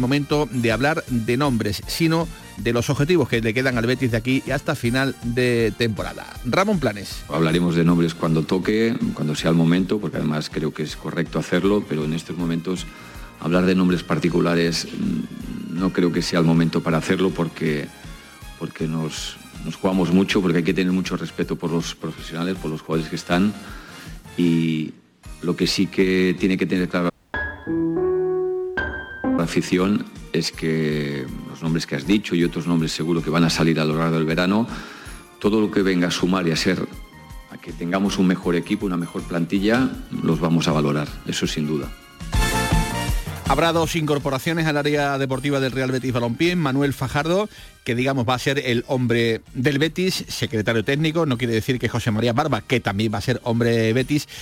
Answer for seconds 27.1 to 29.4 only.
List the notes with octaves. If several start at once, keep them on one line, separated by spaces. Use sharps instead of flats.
G#6
E3
F#4
G6
C4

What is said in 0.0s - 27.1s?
momento de hablar de nombres, sino de los objetivos que le quedan al Betis de aquí hasta final de temporada. Ramón Planes. Hablaremos de nombres cuando toque, cuando sea el momento, porque además creo que es correcto hacerlo, pero en estos momentos hablar de nombres particulares mm, no creo que sea el momento para hacerlo porque, porque nos, nos jugamos mucho, porque hay que tener mucho respeto por los profesionales, por los jugadores que están y, lo que sí que tiene que tener clara